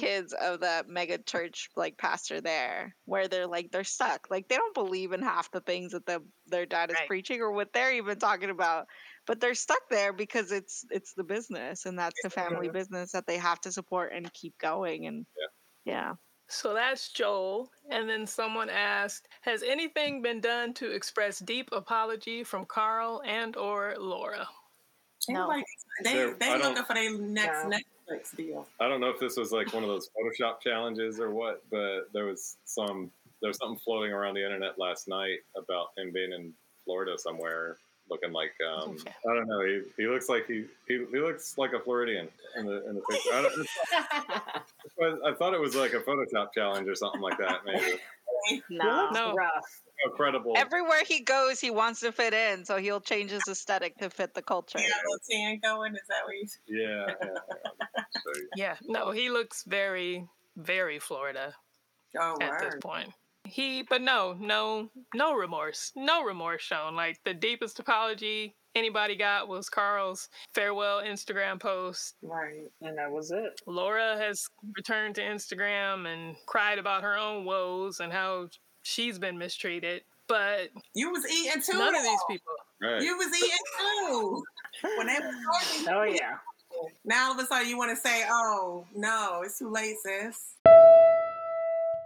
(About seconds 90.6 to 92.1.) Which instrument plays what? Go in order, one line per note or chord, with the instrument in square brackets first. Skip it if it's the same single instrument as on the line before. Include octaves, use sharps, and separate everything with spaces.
[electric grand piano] E5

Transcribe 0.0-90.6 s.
kids of the mega church like pastor there, where they're like they're stuck. Like they don't believe in half the things that the their dad is Right. preaching or what they're even talking about. But they're stuck there because it's it's the business and that's the family business that they have to support and keep going and yeah. So that's Joel. And then someone asked, has anything been done to express deep apology from Carl and or Laura? No. Like, they There- they looking for their next No. Netflix deal. I don't know if this was like one of those Photoshop challenges or what, but there was some there was something floating around the internet last night about him being in Florida somewhere looking like um, Okay. I don't know. He, he looks like he, he he looks like a Floridian in the in the picture. I, don't, I thought it was like a Photoshop challenge or something like that. Maybe No. No. rough. a credible. Everywhere he goes, he wants to fit in, so he'll change his aesthetic to fit the culture. You got tan going. Is that what you? yeah, yeah, yeah. Yeah, no, he looks very, very Florida Oh, at this point. He, but no, no, no remorse, no remorse shown. Like the deepest apology anybody got was Carl's farewell Instagram post. Right. And that was it. Laura has returned to Instagram and cried about her own woes and how she's been mistreated. But You was eating too. none of these people. right. You was eating too. When they was talking, Oh yeah. now all of a sudden you want to say, "Oh no, it's too late, sis.